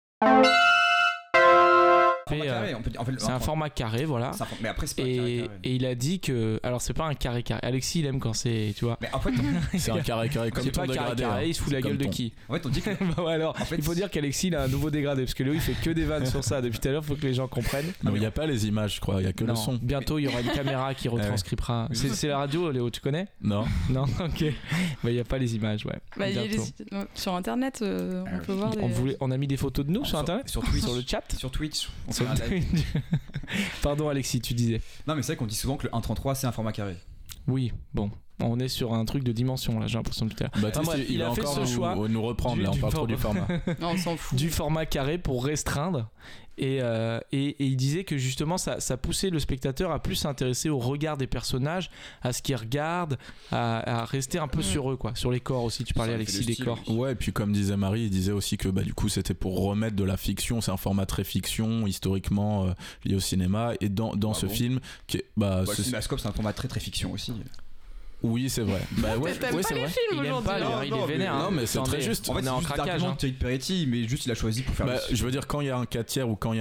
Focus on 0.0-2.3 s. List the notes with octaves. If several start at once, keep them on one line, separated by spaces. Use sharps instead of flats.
A3 C4
F5 E6 F#6
F4 C5 E5 F5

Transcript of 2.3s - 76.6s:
format carré. euh, on peut en fait, C'est un format carré, voilà. c'est un Mais après, c'est pas un carré Et, carré. et il a dit que. Alors, c'est pas un carré carré. Alexis, il aime quand c'est. Tu vois. Mais en fait, C'est un carré carré comme C'est ton pas carré dégradé. carré, hein. il se fout C'est la gueule de qui en fait, on dit que Bah ouais, alors, En fait, il faut dire qu'Alexis il a un nouveau dégradé parce que Léo il fait que des vannes sur ça depuis tout à l'heure, faut que les gens comprennent. Non, mais il n'y a pas les images, je crois, il y a que Non, le son. Bientôt il y aura une caméra qui retranscripera. ouais. C'est c'est la radio, Léo, tu connais? Non. Non, ok. Bah il y a pas les images, ouais. Bah, il Sur internet, euh, on Ah, peut voir On, des. voulait, on a mis des photos de nous sur internet Sur Twitch. Sur le chat Sur Twitch. On Sur. Twitch. Pardon Alexis, tu disais. Non, mais c'est vrai qu'on dit souvent que le 1.33 c'est un format carré. Oui, bon. On est sur un truc de dimension là, j'ai l'impression tout à l'heure. Bah, bref, il, a fait encore ce nous, choix nous reprendre, du- là, on parle trop du format. Non, on s'en fout. du format carré pour restreindre. Et, euh, et, et il disait que justement ça, ça poussait le spectateur à plus s'intéresser au regard des personnages, à ce qu'ils regardent, à, à rester un peu Mm. sur eux, quoi. Sur les corps aussi, tu parlais Ça, Alexis des corps. oui. Ouais, et puis comme disait Marie, il disait aussi que bah, du coup c'était pour remettre de la fiction, c'est un format très fiction, historiquement euh, lié au cinéma, et dans, dans Ah ce bon film, qui bah, Bah, le ce- cinémascope c'est un format très très fiction aussi. Oui c'est vrai. Bah ouais, T'aimes ouais, pas c'est les vrai. films Il aime aujourd'hui pas, Non, il non, est mais- vénère. non, hein. mais c'est Attendez, très juste. En fait, on est c'est en juste craquage. l'argument hein. de Thierry Peretti, mais juste il a choisi pour faire. Bah, je veux dire, quand il y a un 4 tiers ou quand il y